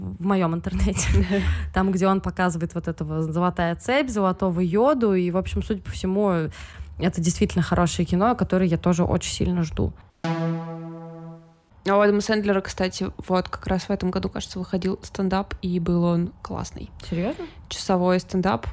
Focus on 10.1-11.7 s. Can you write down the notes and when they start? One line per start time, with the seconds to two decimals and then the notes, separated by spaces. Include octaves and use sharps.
10.24 E3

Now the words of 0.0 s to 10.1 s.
в моем интернете, там, где он показывает вот этого золотая цепь, золотого йоду, и, в общем, судя по всему, это действительно хорошее кино, которое я тоже очень сильно жду.